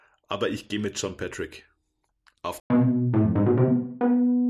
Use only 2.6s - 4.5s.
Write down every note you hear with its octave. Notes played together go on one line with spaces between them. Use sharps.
B2
C3
B2
A2
F2
G#2
B2
C3
B3
B3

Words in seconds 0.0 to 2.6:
aber ich gehe mit John Patrick auf